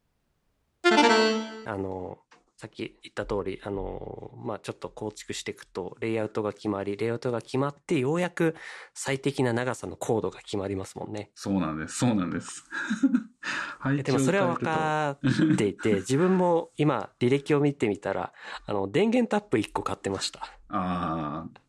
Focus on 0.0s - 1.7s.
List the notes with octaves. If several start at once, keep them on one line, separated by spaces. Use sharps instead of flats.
F4
A3
D4
A#3
A3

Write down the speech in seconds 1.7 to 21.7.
あの、さっき言った通り、あの、まあちょっと構築していくと、レイアウトが決まり、レイアウトが決まって、ようやく最適な長さのコードが決まりますもんね。そうなんです、そうなんです。配置でもそれは分かっていて、自分も今履歴を見てみたら、あの、電源タップ1個買ってました。ああ、